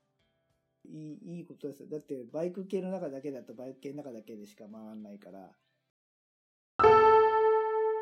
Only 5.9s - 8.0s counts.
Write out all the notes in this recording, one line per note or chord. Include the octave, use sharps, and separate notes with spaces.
A4 E6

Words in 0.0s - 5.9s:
いい、いいことですよ。だって、バイク系の中だけだとバイク系の中だけでしか回らないから、